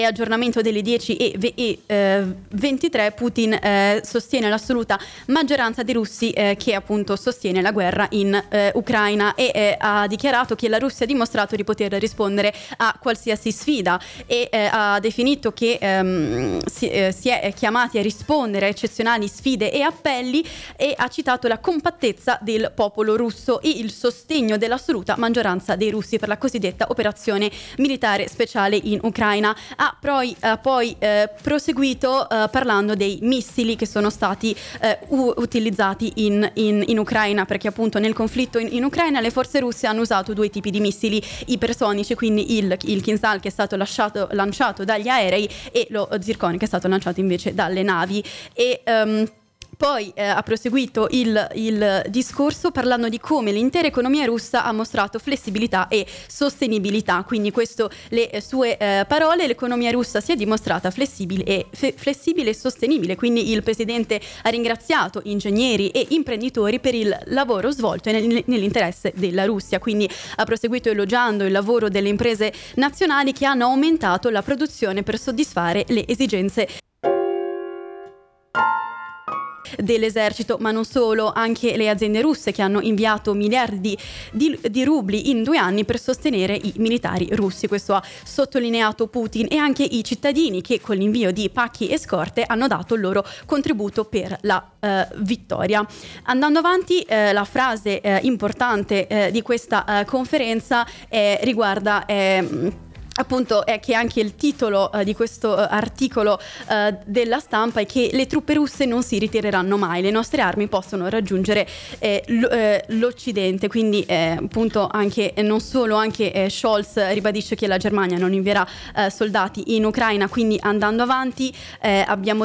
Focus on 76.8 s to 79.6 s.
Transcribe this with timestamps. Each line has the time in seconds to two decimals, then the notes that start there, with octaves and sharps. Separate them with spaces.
77.04 F4 G4 C#5 F5
78.55 A5 A#5 C6 F6
79.28 C#6 D#6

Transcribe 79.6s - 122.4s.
dell'esercito, ma non solo, anche le aziende russe che hanno inviato miliardi di, di rubli in due anni per sostenere i militari russi. Questo ha sottolineato Putin e anche i cittadini che con l'invio di pacchi e scorte hanno dato il loro contributo per la eh, vittoria. Andando avanti, eh, la frase eh, importante eh, di questa eh, conferenza eh, riguarda... Appunto è che anche il titolo eh, di questo eh, articolo eh, della stampa è che le truppe russe non si ritireranno mai, le nostre armi possono raggiungere eh, eh, l'Occidente, quindi eh, appunto anche non solo anche Scholz ribadisce che la Germania non invierà soldati in Ucraina, quindi andando avanti abbiamo